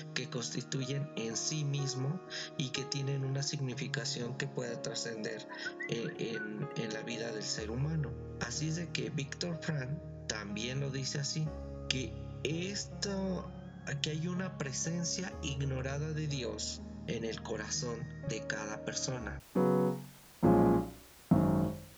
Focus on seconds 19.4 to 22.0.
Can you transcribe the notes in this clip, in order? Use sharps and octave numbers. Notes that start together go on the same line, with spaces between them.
C#3 F#3 B3
B1 A#2 F3 G#3 C#4
G#1 F#2 D#3